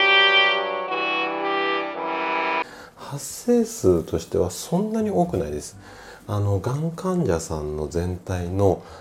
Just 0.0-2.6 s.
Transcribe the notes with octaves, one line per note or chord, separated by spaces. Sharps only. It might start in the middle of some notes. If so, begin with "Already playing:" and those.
Already playing: G2 F#3 G4
G2 E3 G3 F#4
G4
F#2 E3 G3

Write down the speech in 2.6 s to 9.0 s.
発生数としてはそんなに多くないです。あのがん患者さんの全体の